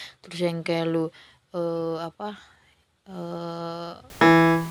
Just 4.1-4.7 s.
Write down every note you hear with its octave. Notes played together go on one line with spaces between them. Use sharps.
E3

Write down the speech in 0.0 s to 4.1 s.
terus yang kayak lu eh apa eh